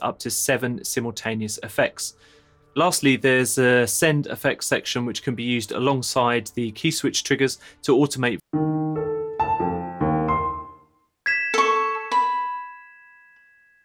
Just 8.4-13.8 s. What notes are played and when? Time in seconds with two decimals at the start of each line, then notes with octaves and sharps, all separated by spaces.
8.53 D#3
8.96 A4
9.40 A5
9.60 F2
10.01 D#2
10.28 C6
11.26 G#6 B6 E7
11.54 A4 C#6
12.12 B5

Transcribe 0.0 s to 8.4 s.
up to seven simultaneous effects. Lastly, there's a send effects section which can be used alongside the key switch triggers to automate